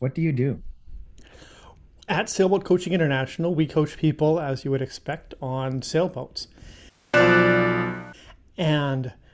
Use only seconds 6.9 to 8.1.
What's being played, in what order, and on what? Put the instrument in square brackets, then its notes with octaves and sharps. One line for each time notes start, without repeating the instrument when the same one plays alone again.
[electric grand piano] B1 F3 D5 F#6 E7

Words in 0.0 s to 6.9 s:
What do you do? At Sailboat Coaching International, we coach people, as you would expect, on sailboats.